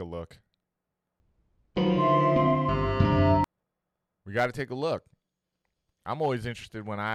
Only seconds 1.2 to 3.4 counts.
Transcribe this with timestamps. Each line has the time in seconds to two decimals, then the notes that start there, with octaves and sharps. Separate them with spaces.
1.77 D#3 F3 F#3 B4
1.96 D3 E5 C6
2.36 C4
2.68 G1 C3
3.00 F#2 C#4 D4 E5 A#5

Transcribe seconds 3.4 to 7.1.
We got to take a look. I'm always interested when I